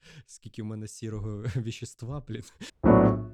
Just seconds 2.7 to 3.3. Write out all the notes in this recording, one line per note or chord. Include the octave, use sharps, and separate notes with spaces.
A#1 A2 F#3 B3 D4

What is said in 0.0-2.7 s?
скільки в мене сірого віщества, блін,